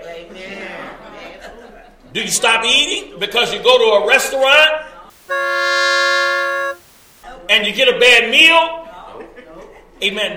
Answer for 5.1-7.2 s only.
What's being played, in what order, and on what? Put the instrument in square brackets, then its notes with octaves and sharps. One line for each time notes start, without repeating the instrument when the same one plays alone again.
[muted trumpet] F4 [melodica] C#5